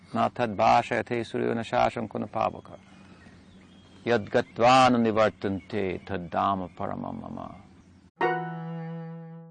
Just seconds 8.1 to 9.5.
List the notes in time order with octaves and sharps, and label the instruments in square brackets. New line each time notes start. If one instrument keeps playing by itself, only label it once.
[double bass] E3 [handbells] F4 F#4 A#4 [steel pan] B4 F#5 A#5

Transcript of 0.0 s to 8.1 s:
न तद्भाषयते सूर्यो न शासं कुन पावक यद्गत्वा न nivartante taddama paramamama.